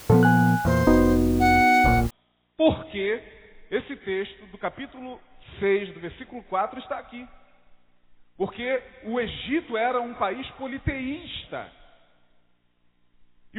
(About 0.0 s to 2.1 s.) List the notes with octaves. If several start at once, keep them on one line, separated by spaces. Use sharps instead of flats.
A#2 F3 B3 A4
G#5 F#6
E2 A#2 C5
F1 B3 D#4 F#4
F#5
D1 A#1 A#2